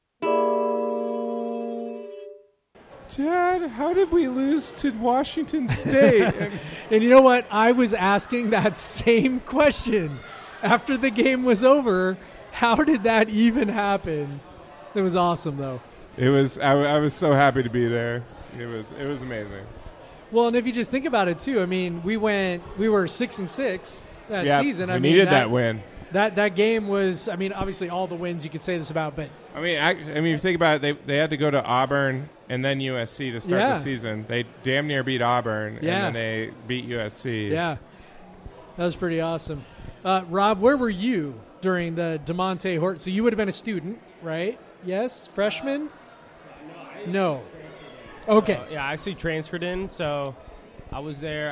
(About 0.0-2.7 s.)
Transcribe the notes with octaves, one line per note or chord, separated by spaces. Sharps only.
A#3 E4 G4 G#4 D5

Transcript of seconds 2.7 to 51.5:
"Dad, how did we lose to Washington State?" and, And you know what? I was asking that same question after the game was over. How did that even happen? It was awesome, though. it was I, I was so happy to be there. It was it was amazing. Well, and if you just think about it too, I mean, we went, we were six and six that yeah, season. we I mean, we needed that, win. That that game was. I mean, obviously, all the wins you could say this about, but I mean, I, I mean, if you think about it, they they had to go to Auburn and then USC to start Yeah. the season. They damn near beat Auburn, Yeah. and then they beat USC. Yeah, that was pretty awesome. Uh, Rob, where were you during the Damante Horton? So you would have been a student, right? Yes, freshman. No, I No. Okay. Uh, yeah, I actually transferred in, so I was there.